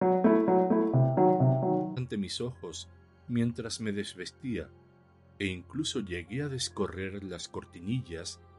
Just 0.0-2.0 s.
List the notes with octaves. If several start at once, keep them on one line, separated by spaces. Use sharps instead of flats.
F#3
A3 E4
F#3
A3 E4
C3
D#3 F#3
C3
D#3 F#3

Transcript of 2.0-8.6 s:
ante mis ojos mientras me desvestía e incluso llegué a descorrer las cortinillas